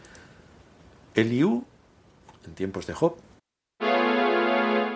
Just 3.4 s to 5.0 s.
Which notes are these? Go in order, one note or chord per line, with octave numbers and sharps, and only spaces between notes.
A3 B3 F4 G#4 C#5 F5